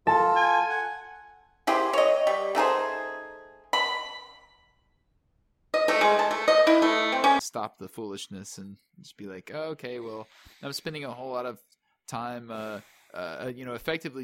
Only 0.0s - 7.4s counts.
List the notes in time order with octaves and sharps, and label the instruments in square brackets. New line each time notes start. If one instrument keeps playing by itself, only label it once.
[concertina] F4 A4 [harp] A5
[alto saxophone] G#5
[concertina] F#5
[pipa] E4 G4 G#4 C5
C#5 D#5
G3
A3 D#4 G#4 C5
B5
D#5
A3
G#3
A5
A3
D#5
E4
A3
C4
C#4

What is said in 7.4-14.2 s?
stop the foolishness and just be like, oh, okay, well, I'm spending a whole lot of time, uh, uh, you know, effectively